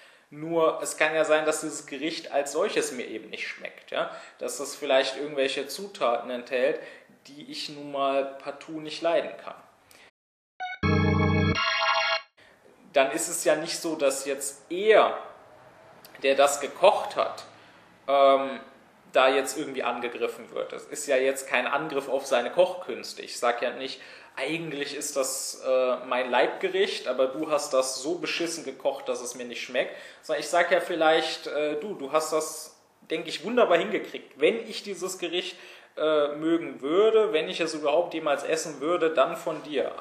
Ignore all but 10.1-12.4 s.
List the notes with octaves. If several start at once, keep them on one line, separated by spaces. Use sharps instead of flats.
F#5
F#2 D#3 G#3 A4 G#5 C#6
E5 G#5 A#5 C6 C#6 F6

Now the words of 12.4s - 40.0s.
dann ist es ja nicht so, dass jetzt er, der das gekocht hat, ähm, da jetzt irgendwie angegriffen wird. Das ist ja jetzt kein Angriff auf seine Kochkünste. Ich sage ja nicht, eigentlich ist das äh, mein Leibgericht, aber du hast das so beschissen gekocht, dass es mir nicht schmeckt. Sondern ich sage ja vielleicht, äh, du, du hast das, denke ich, wunderbar hingekriegt. Wenn ich dieses Gericht äh, mögen würde, wenn ich es überhaupt jemals essen würde, dann von dir.